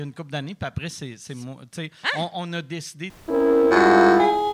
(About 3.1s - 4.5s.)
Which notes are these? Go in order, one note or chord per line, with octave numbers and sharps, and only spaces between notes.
C4 C#4 E4 A#4
F#2 G3 G#3 F4
G#4